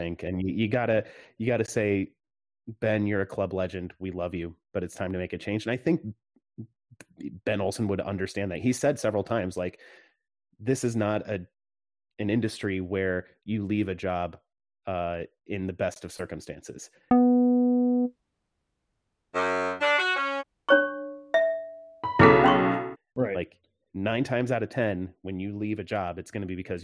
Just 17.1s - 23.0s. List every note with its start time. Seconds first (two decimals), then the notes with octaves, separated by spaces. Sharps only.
17.11 B3
19.35 F#2
19.81 D4
19.99 F#4
20.16 C#4
20.69 D4 C#5 C#6
21.34 E5
22.04 B5
22.19 B1 C#3 E4 G#4 A4 B6
22.44 C#4 C6 C#6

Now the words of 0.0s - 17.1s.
think, and you, you gotta you gotta say, Ben, you're a club legend. We love you, but it's time to make a change. And I think Ben Olsen would understand that. He said several times, like, this is not a an industry where you leave a job uh, in the best of circumstances.